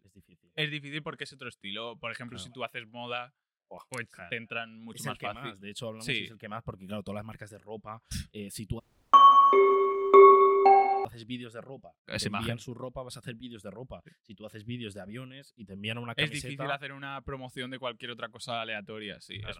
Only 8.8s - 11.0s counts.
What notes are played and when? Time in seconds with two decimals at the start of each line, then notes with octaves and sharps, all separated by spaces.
9.14 C#6
9.53 G4
10.14 G4
10.66 G5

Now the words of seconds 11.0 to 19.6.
haces vídeos de ropa, Es te envían imagen. su ropa, vas a hacer vídeos de ropa. Si tú haces vídeos de aviones y te envían una Es camiseta, difícil hacer una promoción de cualquier otra cosa aleatoria, sí, es Claro.